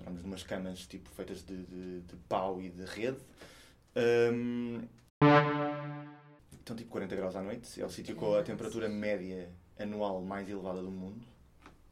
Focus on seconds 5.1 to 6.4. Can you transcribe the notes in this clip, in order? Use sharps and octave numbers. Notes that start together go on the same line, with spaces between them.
D3